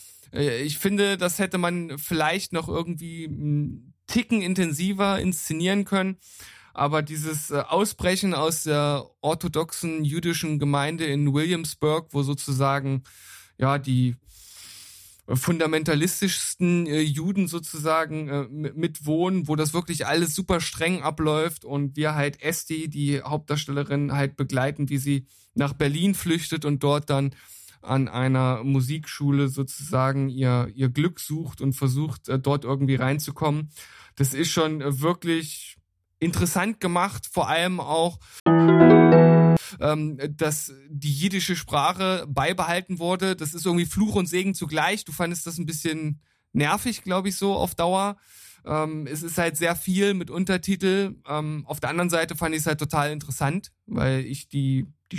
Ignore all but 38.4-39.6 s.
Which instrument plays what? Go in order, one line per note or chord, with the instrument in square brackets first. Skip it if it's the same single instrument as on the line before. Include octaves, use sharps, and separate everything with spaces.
[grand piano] E3 [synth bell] E4
[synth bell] F#4
[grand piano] B3 E4
[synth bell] G#4
[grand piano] E3 [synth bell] B4